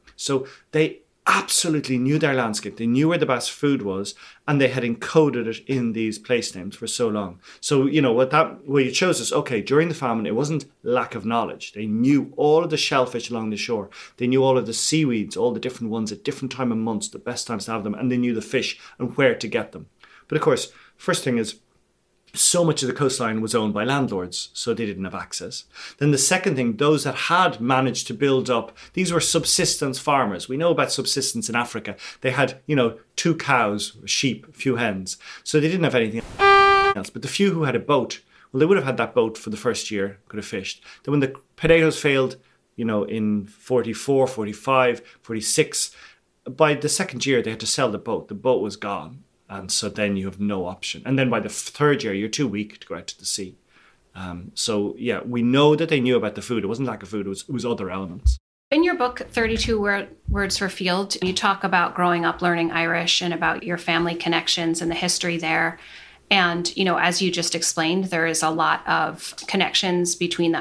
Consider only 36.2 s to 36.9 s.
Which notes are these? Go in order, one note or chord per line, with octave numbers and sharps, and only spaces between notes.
G4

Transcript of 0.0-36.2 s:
So they absolutely knew their landscape. They knew where the best food was, and they had encoded it in these place names for so long. So you know what that what you chose is okay. During the famine, it wasn't lack of knowledge. They knew all of the shellfish along the shore. They knew all of the seaweeds, all the different ones at different time of months, the best times to have them, and they knew the fish and where to get them. But of course, first thing is so much of the coastline was owned by landlords, so they didn't have access. Then the second thing, those that had managed to build up, these were subsistence farmers. We know about subsistence in Africa. They had, you know, two cows, sheep, a few hens, so they didn't have anything